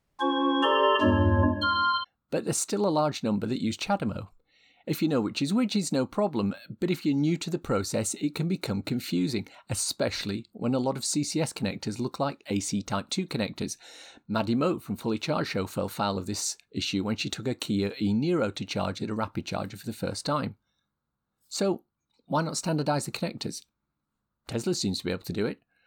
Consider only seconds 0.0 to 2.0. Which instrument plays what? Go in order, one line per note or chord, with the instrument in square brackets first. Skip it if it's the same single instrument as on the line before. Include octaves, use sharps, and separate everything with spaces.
[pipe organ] C#4 F4 C5 C#6
G4 A4 D5 A#5 C6
E2 G2 G#3 D4 F4 C#5
C6 F6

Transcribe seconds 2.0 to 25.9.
but there's still a large number that use CHAdeMO. If you know which is which, it's no problem, but if you're new to the process, it can become confusing, especially when a lot of CCS connectors look like AC Type 2 connectors. Maddie Moat from Fully Charged Show fell foul of this issue when she took a Kia e Niro to charge at a rapid charger for the first time. So, why not standardize the connectors? Tesla seems to be able to do it.